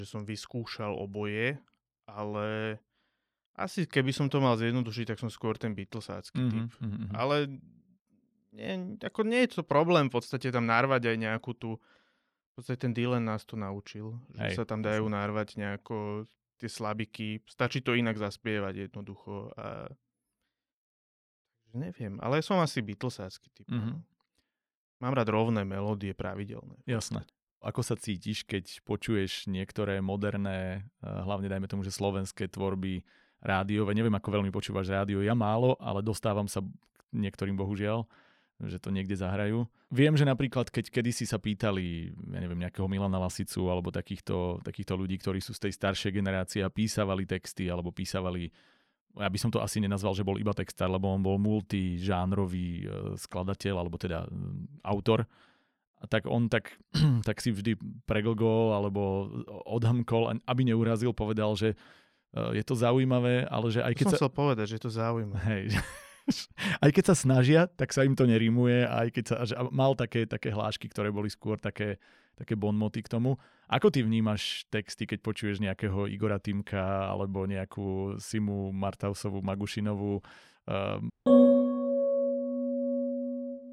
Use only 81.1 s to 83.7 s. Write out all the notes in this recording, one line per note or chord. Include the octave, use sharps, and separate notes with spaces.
B3 C#5